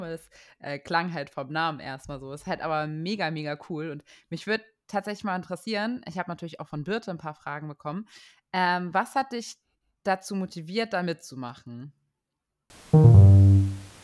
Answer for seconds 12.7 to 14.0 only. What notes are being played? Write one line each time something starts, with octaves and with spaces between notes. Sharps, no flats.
D#3
A#2
G2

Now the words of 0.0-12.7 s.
Weil es äh, klang halt vom Namen erstmal so. Ist halt aber mega, mega cool. Und mich würde tatsächlich mal interessieren, ich habe natürlich auch von Birte ein paar Fragen bekommen. Ähm, was hat dich dazu motiviert, da mitzumachen?